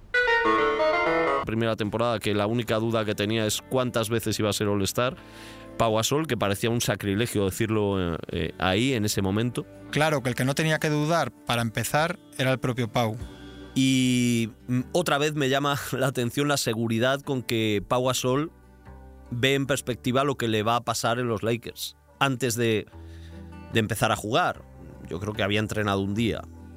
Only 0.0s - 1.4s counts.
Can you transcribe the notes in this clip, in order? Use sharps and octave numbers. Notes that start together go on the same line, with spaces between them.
B4
A#4
A2
D3
D#4
F4
E3
C#3